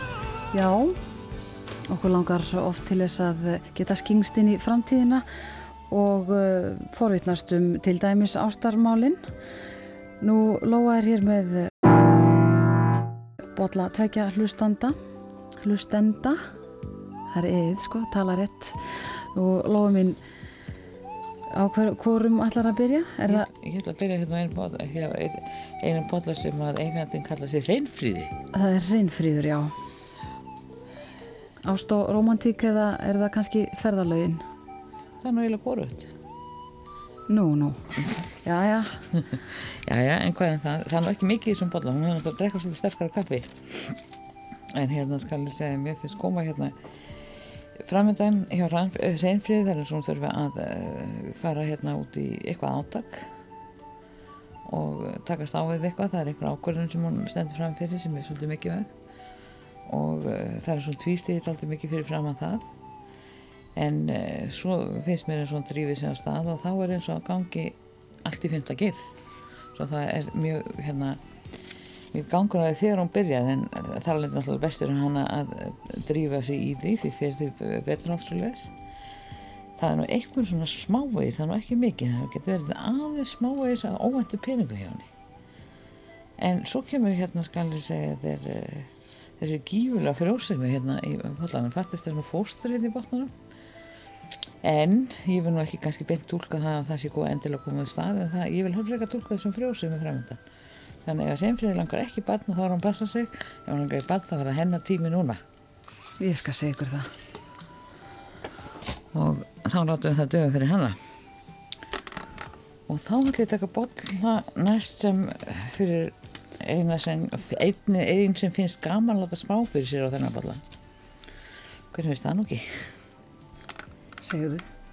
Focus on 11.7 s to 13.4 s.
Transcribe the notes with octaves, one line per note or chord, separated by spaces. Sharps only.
A#2 E3 F#3 D4 E4 F#4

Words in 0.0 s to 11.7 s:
Já, okkur langar oft til þess að geta skingst inn í framtíðina og uh, forvitnast um til dæmis ástarmálinn. Nú Lóa er hér með